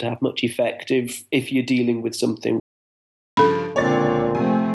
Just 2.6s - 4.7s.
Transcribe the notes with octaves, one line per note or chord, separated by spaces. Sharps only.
G2 C#3 F3 A4 B5
C#2 A#2 D3 C4 C#5 D5 A6
C3 F3 A3 C4 G#5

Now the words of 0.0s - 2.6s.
to have much effect if, if you're dealing with something